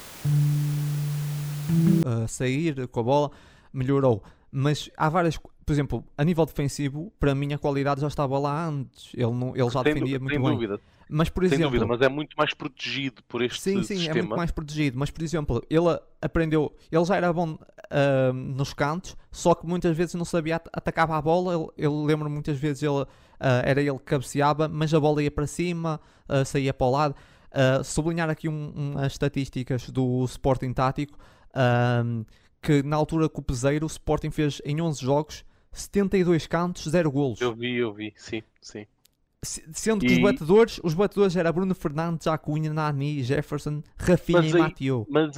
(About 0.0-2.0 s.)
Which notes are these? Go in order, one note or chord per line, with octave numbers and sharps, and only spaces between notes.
D3
E3
G3